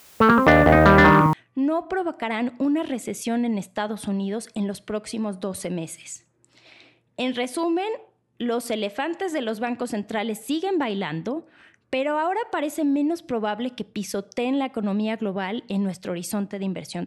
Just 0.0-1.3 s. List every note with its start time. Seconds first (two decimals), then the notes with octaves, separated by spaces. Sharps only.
0.20 A3
0.29 A#3
0.38 C4
0.47 D#2 D4
0.66 D#2
0.72 D#4
0.86 G3
0.98 D4
1.04 D#3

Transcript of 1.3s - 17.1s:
no provocarán una recesión en Estados Unidos en los próximos 12 meses. En resumen, los elefantes de los bancos centrales siguen bailando, pero ahora parece menos probable que pisoteen la economía global en nuestro horizonte de inversión